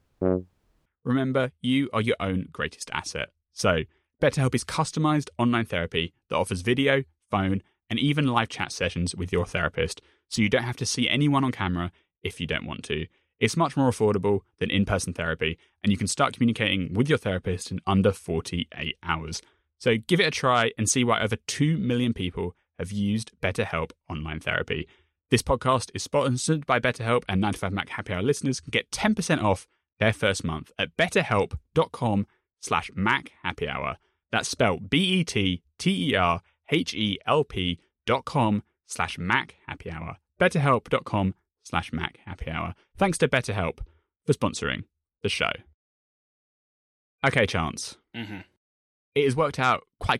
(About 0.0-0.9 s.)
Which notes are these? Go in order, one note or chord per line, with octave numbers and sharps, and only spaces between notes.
F#2